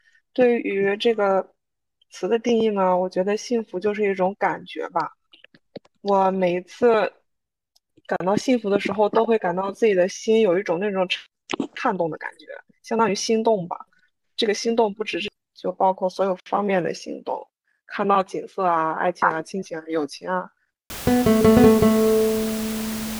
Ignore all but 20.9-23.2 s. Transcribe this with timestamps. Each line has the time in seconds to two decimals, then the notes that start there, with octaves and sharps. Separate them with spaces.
21.07 B3
21.26 A3
21.45 A3
21.57 B3
21.64 A3
21.82 A3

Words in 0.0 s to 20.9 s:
对于这个词的定义呢，我觉得幸福就是一种感觉吧。我每一次感到幸福的时候，都会感到自己的心有一种那种颤动的感觉，相当于心动吧。这个心动不只是就包括所有方面的心动，看到景色啊、爱情啊、亲情啊、友情啊，